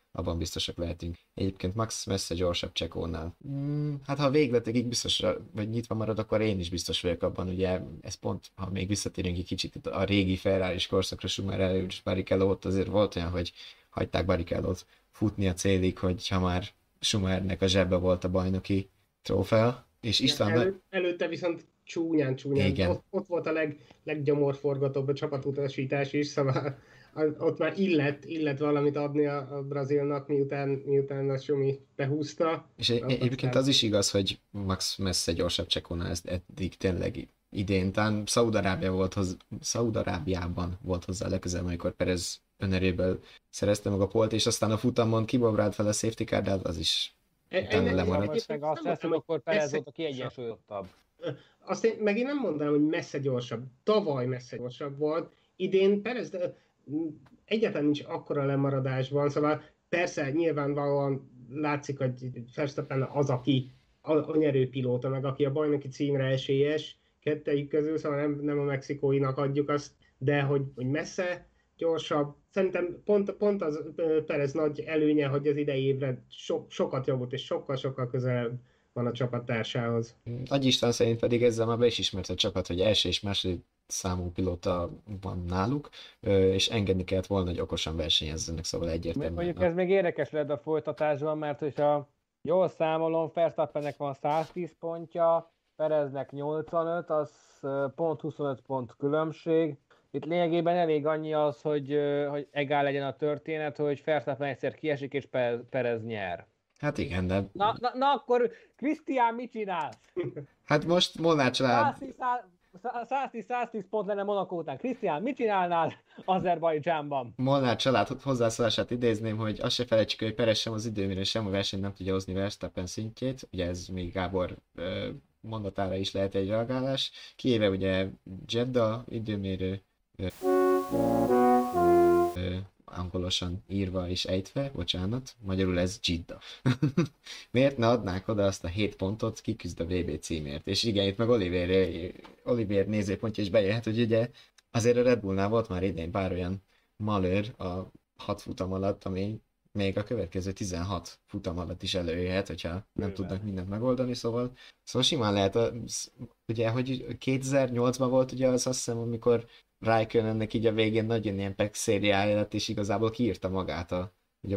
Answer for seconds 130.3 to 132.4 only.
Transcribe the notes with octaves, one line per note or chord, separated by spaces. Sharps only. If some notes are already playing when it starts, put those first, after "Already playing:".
C#4 F#4
A#1 A#2 C#4
B3 F#4
F2 F4